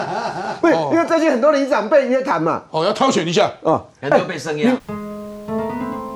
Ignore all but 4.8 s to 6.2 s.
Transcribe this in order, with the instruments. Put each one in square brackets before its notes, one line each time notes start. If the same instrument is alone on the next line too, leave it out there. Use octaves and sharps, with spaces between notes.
[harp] G#3
A3
A#3
B3
C4
C4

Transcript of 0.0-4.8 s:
不是因为最近很多里长被约谈嘛，哦，要挑选一下啊，很多被声压。